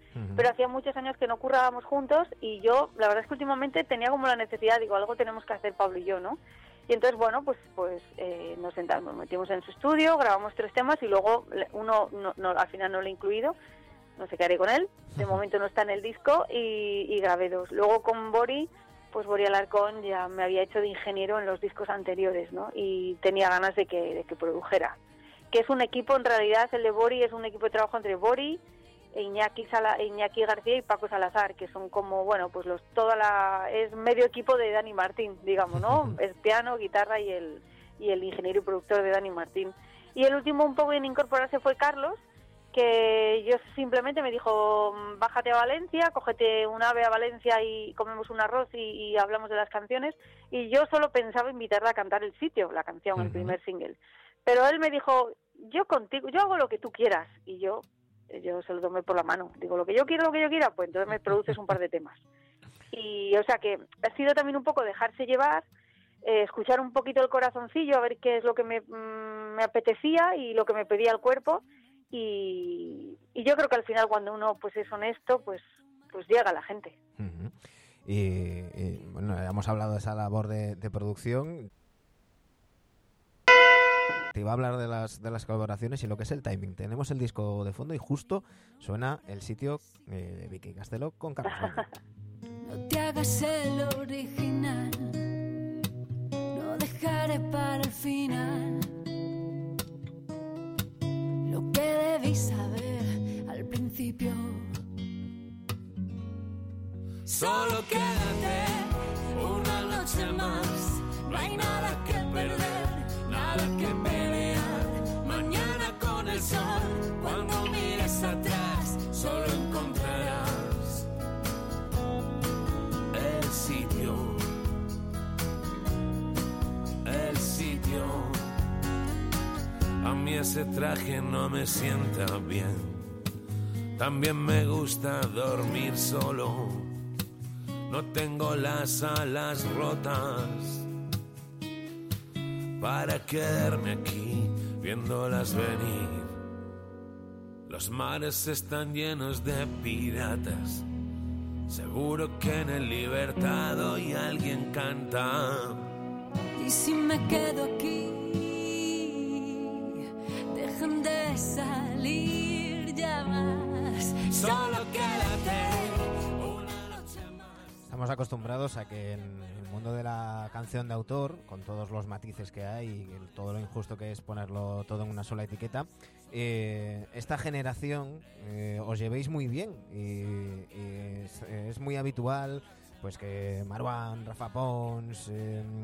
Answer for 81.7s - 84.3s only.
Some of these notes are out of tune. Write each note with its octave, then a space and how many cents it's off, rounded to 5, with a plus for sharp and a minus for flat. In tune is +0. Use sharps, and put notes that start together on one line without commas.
B4 +10 F5 -15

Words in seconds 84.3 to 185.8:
Te iba a hablar de las, de las colaboraciones y lo que es el timing. Tenemos el disco de fondo y justo suena el sitio eh, de Vicky Castelo con Carlos. No te hagas el original, no dejaré para el final lo que debí saber al principio. Solo quédate una noche más. No hay nada que perder, nada que pelear. Mañana con el sol, cuando mires atrás, solo encontrarás el sitio. El sitio. A mí ese traje no me sienta bien. También me gusta dormir solo. No tengo las alas rotas para quedarme aquí viéndolas venir. Los mares están llenos de piratas. Seguro que en el libertad hoy alguien canta. Y si me quedo aquí, dejan de salir llamas. Solo quédate. Estamos acostumbrados a que en el mundo de la canción de autor, con todos los matices que hay y todo lo injusto que es ponerlo todo en una sola etiqueta, eh, esta generación eh, os llevéis muy bien y, es muy habitual pues que Marwan, Rafa Pons, eh,